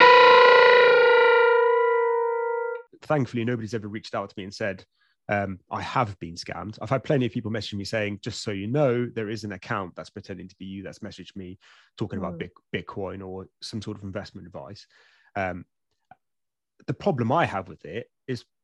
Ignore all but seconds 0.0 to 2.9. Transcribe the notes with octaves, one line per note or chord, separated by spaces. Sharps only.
A#4 B4